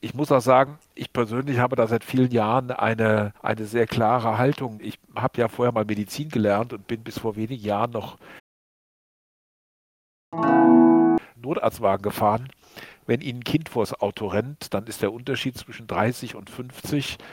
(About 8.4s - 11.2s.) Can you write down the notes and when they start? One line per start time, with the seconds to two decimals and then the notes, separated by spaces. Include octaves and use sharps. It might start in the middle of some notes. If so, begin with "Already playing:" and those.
10.33 E3
10.38 A3
10.43 C#3
10.48 B3